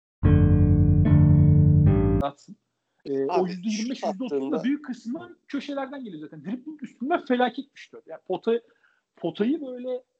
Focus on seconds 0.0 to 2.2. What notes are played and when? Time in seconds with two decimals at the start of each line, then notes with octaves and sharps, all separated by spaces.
0.23 G1 F2 D3 A3
1.05 G1 F2 D3 A3
1.86 A1 G2 G3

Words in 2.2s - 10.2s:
atsın. Ee, o %25 %30'da büyük kısmı köşelerden geliyor zaten. Dribbling üstünden felaket düştü. Yani pota, potayı böyle